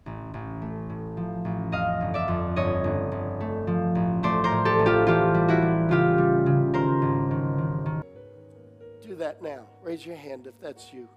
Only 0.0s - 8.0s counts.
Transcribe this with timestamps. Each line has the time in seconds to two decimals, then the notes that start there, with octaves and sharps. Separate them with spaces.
0.06 A1
0.34 A1
0.62 A3
0.90 A2
1.17 F3
1.45 A1
1.72 F2 D#5 F5
2.01 G1
2.14 D5 E5
2.28 F2
2.56 G1 C#5 D#5
2.84 G1
3.12 G1
3.41 A3
3.67 F3
3.95 A1
4.23 A3 C5 D5
4.44 A#4 C5
4.52 A2
4.65 G4 A4
4.79 A1
4.86 F4 G4
5.07 E3 F4 G4
5.34 G3
5.48 E4 F#4
5.62 G3
5.89 C#3 F4 G4
6.18 G3
6.46 C#3
6.74 D#3 A#4 C5
7.02 G#1
7.31 D#3
7.58 D#3
7.86 D#3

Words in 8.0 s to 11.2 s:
do that now. Raise your hand if that's you.